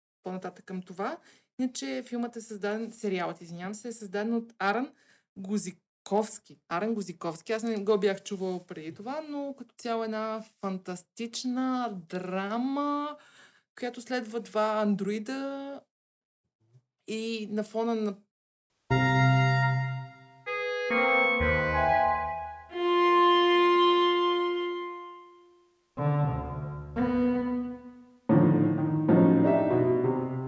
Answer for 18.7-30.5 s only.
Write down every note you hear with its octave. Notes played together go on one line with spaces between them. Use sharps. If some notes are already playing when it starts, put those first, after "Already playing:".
C3 F5 A#5
G#4 B4
A#3 C4 C#6
D#2 B4 C5
E5 G5 G#5 C6
F4 C6
D3
D2
B3
A2 D3 D#3 F3
D#3
A2 F3 F#3 C#4 D#4
D4 D#4 G4 E5
B2 F#4
C3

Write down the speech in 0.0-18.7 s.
по-нататък към това. Иначе филмът е създаден, сериалът, извинявам се, е създаден от Аран Гузиковски. Аран Гузиковски. Аз не го бях чувал преди това, но като цяло една фантастична драма, която следва два андроида и на фона на